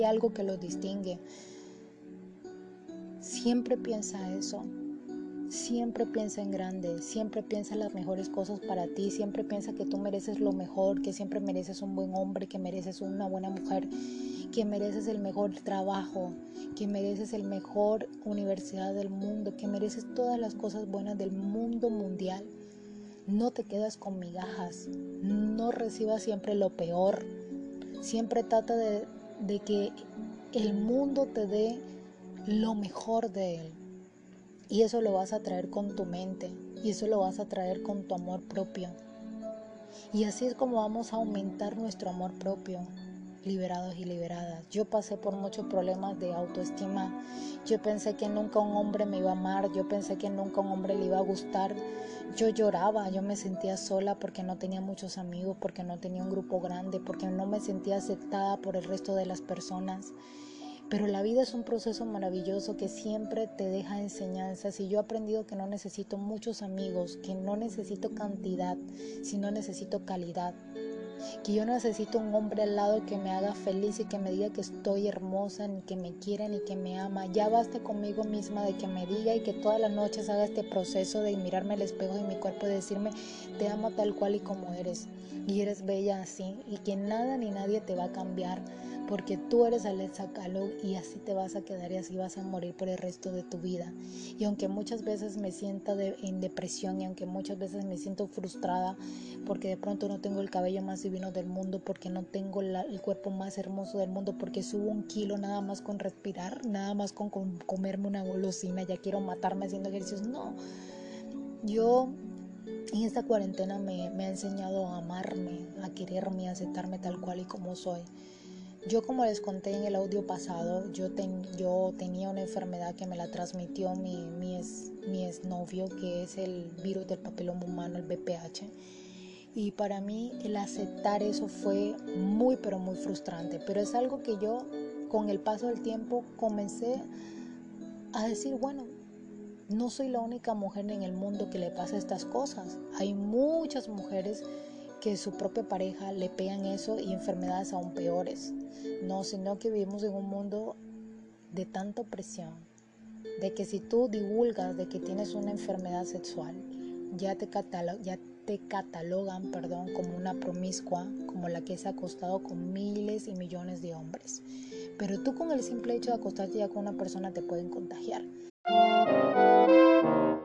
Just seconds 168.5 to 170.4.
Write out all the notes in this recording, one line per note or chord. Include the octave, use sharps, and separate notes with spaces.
G3 A3 F4 F5
G#1 C3 C#4 D5 D#5
G3 B3 E4 A4 B4 F#5
E4 C5
D#2 C3 D#3